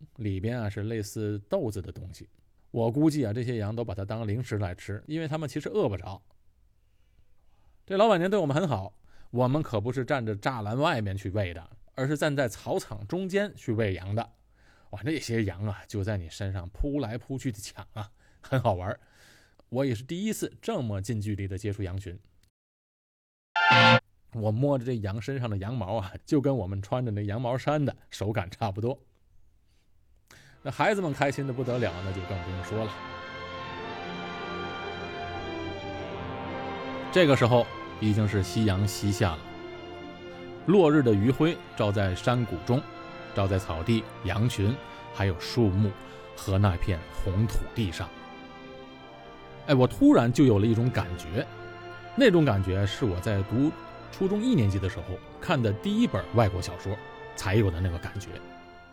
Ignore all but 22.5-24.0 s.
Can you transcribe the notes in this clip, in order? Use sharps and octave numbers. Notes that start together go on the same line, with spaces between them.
F5 G5 A5
A#2 C5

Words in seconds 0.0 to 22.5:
里边啊是类似豆子的东西，我估计啊这些羊都把它当零食来吃，因为他们其实饿不着。这老板娘对我们很好。我们可不是站着栅栏外面去喂的，而是站在草场中间去喂羊的。哇，那些羊啊，就在你身上扑来扑去的抢啊，很好玩。我也是第一次这么近距离的接触羊群，